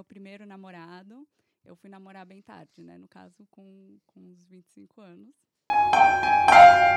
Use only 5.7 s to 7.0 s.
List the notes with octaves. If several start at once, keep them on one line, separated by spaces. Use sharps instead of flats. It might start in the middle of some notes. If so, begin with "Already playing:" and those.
Already playing: G#5
G5
G#5
G5
F5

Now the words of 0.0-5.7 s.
primeiro namorado. Eu fui namorar bem tarde, né? No caso, com, com uns 25 anos.